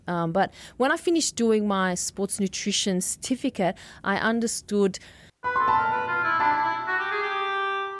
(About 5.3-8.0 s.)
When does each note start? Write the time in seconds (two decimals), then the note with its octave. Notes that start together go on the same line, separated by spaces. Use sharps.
5.44 B4 B5
5.56 A4 C6
5.68 A5 B5
5.77 A#4
5.92 B4
6.08 F4
6.24 E4
6.40 D4 A5 B5
6.52 E4
6.63 E4
6.87 F#4
6.99 G4
7.11 G#4
7.23 G4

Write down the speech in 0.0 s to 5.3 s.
Um, but when I finished doing my sports nutrition certificate, I understood